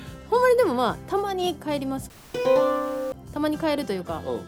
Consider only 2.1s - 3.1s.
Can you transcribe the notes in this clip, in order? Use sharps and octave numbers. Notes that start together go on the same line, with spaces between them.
B4
C4
D4